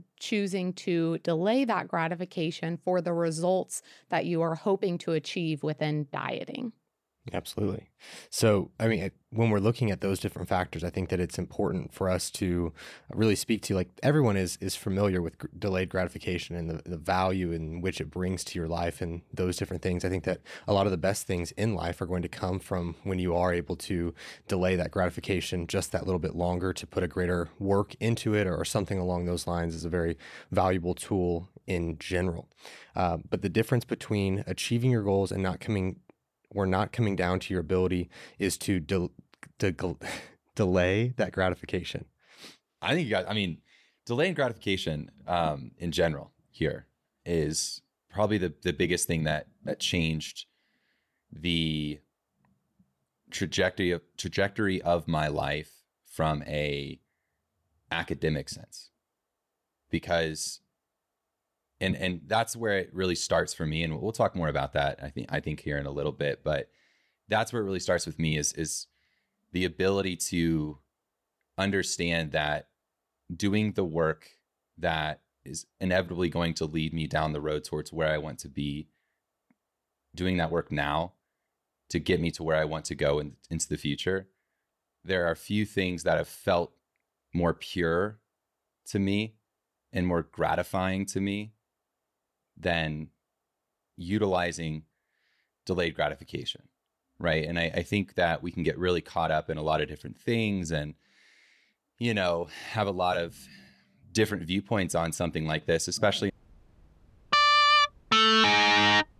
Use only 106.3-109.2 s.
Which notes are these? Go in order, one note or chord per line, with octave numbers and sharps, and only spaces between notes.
D5
A3
D#4 G#4